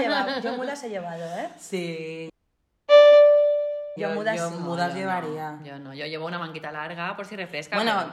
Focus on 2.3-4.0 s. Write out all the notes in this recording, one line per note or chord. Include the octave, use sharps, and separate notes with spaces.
D5